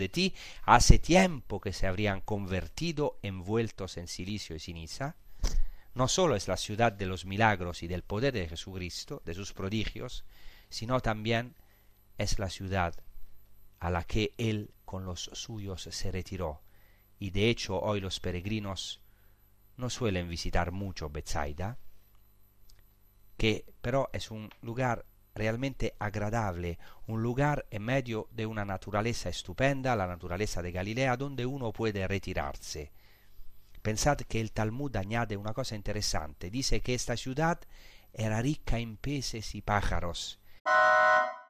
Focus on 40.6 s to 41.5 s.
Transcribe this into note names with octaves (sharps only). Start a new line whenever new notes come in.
D#5 E5 F#5 B5 C6